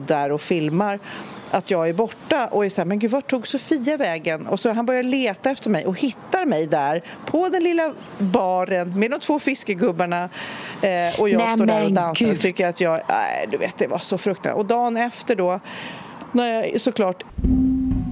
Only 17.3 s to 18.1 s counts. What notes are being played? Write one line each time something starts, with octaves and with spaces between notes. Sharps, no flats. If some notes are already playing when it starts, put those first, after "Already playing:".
B3
C4
B3